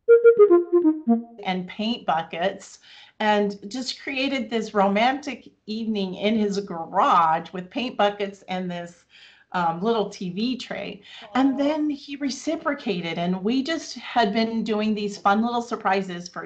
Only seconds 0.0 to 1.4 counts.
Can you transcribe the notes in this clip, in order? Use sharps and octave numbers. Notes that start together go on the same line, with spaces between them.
A#4
A#4
G#4
F4
F4
D#4
A#3